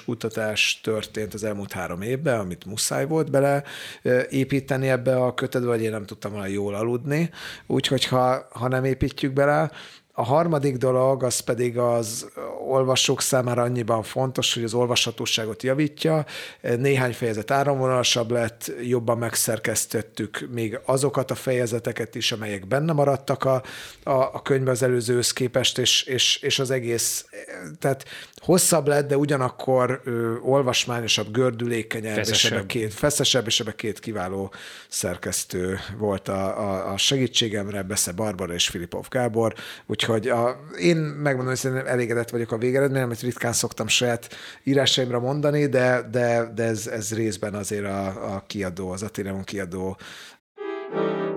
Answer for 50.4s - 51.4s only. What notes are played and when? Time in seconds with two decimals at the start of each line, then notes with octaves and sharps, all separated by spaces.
50.58 E4 G4 G#4
50.92 E3 G3 C#4 D#4 G4 A4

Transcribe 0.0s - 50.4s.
kutatás történt az elmúlt három évben, amit muszáj volt bele építeni ebbe a kötetbe, vagy én nem tudtam volna jól aludni. Úgyhogy ha, ha nem építjük bele, a harmadik dolog az pedig az olvasók számára annyiban fontos, hogy az olvashatóságot javítja. Néhány fejezet áramvonalasabb lett, jobban megszerkesztettük még azokat a fejezeteket is, amelyek benne maradtak a, a, a könyvbe az előzőhöz képest, és, és, és az egész, tehát hosszabb lett, de ugyanakkor ö, olvasmányosabb, gördülékenyebb, feszesebb. és ebbe két, feszesebb, és ebbe két kiváló szerkesztő volt a, a, a segítségemre, Besze Barbara és Filipov Gábor, úgyhogy a, én megmondom, hogy elégedett vagyok a végeredmény, amit ritkán szoktam saját írásaimra mondani, de, de, de ez, ez részben azért a, a kiadó, az Atelier kiadó